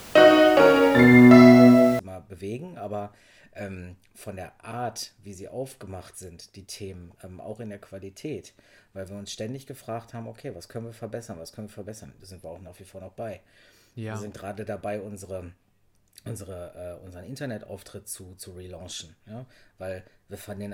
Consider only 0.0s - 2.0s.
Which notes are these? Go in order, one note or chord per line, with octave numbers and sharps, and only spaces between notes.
D#4 F#4
C#4 A#4
B2 A6 C7
E5